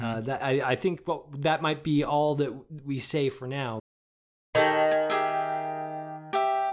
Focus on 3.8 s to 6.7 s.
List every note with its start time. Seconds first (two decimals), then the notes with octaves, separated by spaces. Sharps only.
4.55 D#3 G4 A4 C#5
4.91 G#5
5.10 G4 G#4 E5
6.33 G4 E5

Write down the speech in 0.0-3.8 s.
Uh, that I, I think well, that might be all that we say for now,